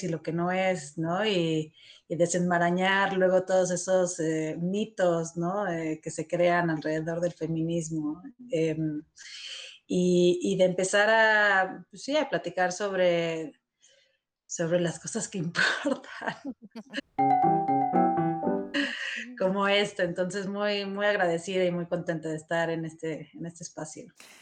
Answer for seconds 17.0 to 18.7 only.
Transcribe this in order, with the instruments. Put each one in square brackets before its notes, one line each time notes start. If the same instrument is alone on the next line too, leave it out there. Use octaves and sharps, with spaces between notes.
[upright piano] C#3 [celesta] G5
[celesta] F#5
[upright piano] E3 G3 [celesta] G5
[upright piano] C#3 [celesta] G5
[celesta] F#5
[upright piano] F#3 B3 E4 [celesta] G5
[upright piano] E3
G3 B3 D4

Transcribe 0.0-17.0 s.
y lo que no es, ¿no? Y, desenmarañar luego todos esos eh, mitos, ¿no? Eh, que se crean alrededor del feminismo. Em, y, de empezar a, pues sí, a platicar sobre, sobre las cosas que importan,